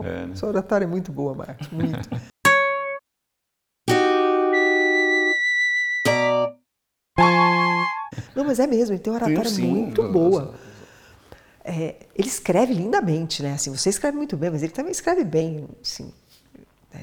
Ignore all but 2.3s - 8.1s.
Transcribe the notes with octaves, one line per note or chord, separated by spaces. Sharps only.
C#5
D#4 F#4 G4
B6
B2 D5 A#5
F3 G#5 A5 C6 C#6